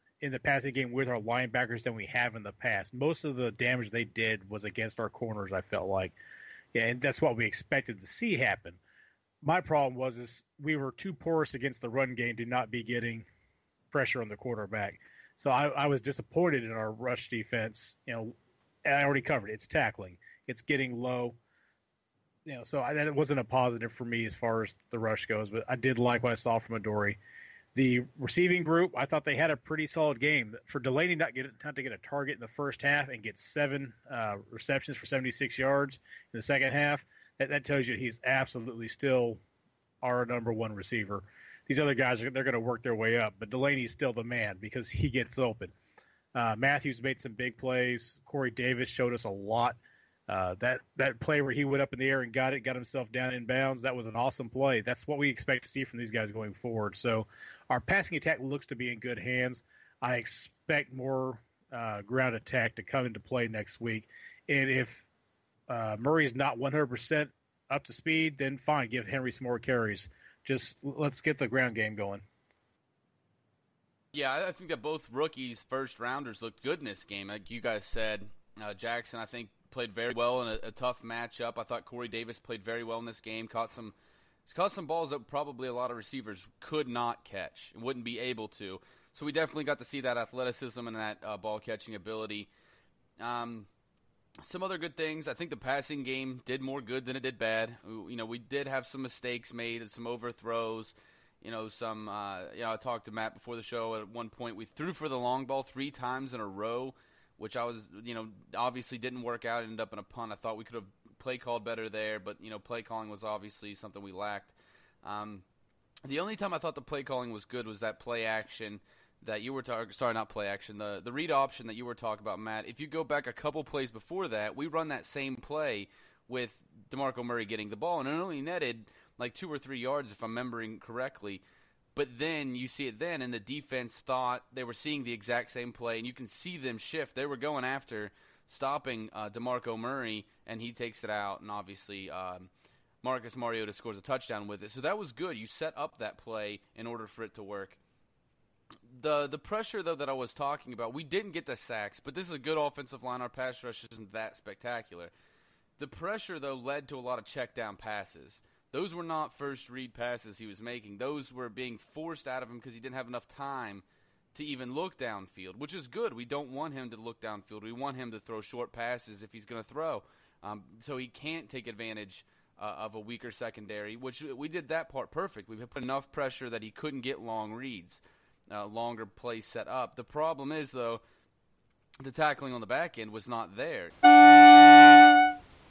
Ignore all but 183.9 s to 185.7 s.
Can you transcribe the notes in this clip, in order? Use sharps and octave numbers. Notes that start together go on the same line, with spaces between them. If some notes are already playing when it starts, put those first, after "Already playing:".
D4 F#5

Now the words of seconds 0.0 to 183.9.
in the passing game with our linebackers than we have in the past. Most of the damage they did was against our corners. I felt like yeah, and that's what we expected to see happen. My problem was is we were too porous against the run game to not be getting pressure on the quarterback. So I, I was disappointed in our rush defense. You know, I already covered it. It's tackling. It's getting low. You know, so I, that wasn't a positive for me as far as the rush goes. But I did like what I saw from Adoree. The receiving group, I thought they had a pretty solid game. For Delanie not get not to get a target in the first half and get seven uh, receptions for 76 yards in the second half, that, that tells you he's absolutely still our number one receiver. These other guys are they're going to work their way up, but Delanie's still the man because he gets open. Uh, Matthews made some big plays. Corey Davis showed us a lot. Uh, that that play where he went up in the air and got it, got himself down in bounds, that was an awesome play. That's what we expect to see from these guys going forward. So our passing attack looks to be in good hands. I expect more uh, ground attack to come into play next week. And if uh, Murray's not 100% up to speed, then fine, give Henry some more carries. Just let's get the ground game going. Yeah, I think that both rookies, first rounders, looked good in this game. Like you guys said, uh, Jackson, I think played very well in a, a, tough matchup. I thought Corey Davis played very well in this game. Caught some, caught some balls that probably a lot of receivers could not catch and wouldn't be able to. So we definitely got to see that athleticism and that uh, ball catching ability. Um, some other good things. I think the passing game did more good than it did bad. You know, we did have some mistakes made and some overthrows. You know, some. Uh, you know, I talked to Matt before the show. At one point, we threw for the long ball three times in a row which I was, you know, obviously didn't work out. Ended up in a punt. I thought we could have play called better there, but you know, play calling was obviously something we lacked. Um, the only time I thought the play calling was good was that play action that you were talking. Sorry, not play action. The the read option that you were talking about, Matt. If you go back a couple plays before that, we run that same play with Demarco Murray getting the ball, and it only netted like two or three yards, if I'm remembering correctly. But then you see it then, and the defense thought they were seeing the exact same play, and you can see them shift. They were going after stopping uh, DeMarco Murray, and he takes it out, and obviously um, Marcus Mariota scores a touchdown with it. So that was good. You set up that play in order for it to work. The the pressure though that I was talking about, we didn't get the sacks, but this is a good offensive line. Our pass rush isn't that spectacular. The pressure though led to a lot of check down passes. Those were not first read passes he was making. Those were being forced out of him because he didn't have enough time to even look downfield, which is good. We don't want him to look downfield. We want him to throw short passes if he's going to throw. Um, so he can't take advantage uh, of a weaker secondary, which we did that part perfect. We put enough pressure that he couldn't get long reads, uh, longer plays set up. The problem is, though, the tackling on the back end was not there.